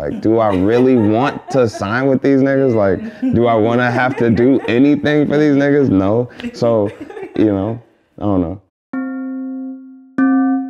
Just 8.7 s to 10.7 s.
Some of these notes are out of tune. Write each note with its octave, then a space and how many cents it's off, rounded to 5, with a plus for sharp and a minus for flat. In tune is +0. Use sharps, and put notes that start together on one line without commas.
C4 +5
C4 +25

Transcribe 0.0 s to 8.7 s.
Like, do I really want to sign with these niggas? Like, do I want to have to do anything for these niggas? No. So, you know, I don't know.